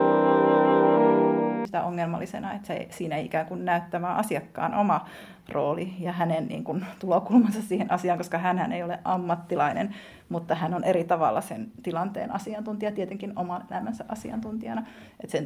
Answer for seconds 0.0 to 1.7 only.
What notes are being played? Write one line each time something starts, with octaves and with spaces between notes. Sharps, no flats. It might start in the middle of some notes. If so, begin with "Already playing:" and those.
Already playing: E3 G3 C4 D4 G4 A#4
A#3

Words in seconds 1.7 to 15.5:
sitä ongelmallisena, että se, siinä ei ikään kuin näyttämään asiakkaan oma rooli ja hänen niin kuin, tulokulmansa siihen asiaan, koska hän ei ole ammattilainen, mutta hän on eri tavalla sen tilanteen asiantuntija, tietenkin oman elämänsä asiantuntijana. Et sen